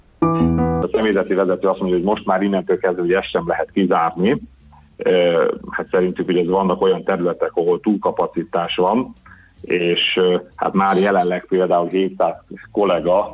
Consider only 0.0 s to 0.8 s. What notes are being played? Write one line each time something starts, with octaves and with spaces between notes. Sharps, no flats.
E3 D6
E2
B3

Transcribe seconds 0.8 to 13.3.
a személyzeti vezető azt mondja, hogy most már innentől kezdve, hogy ezt sem lehet kizárni. Hát szerintük, hogy ez vannak olyan területek, ahol túlkapacitás van, és hát már jelenleg például 700 kollega,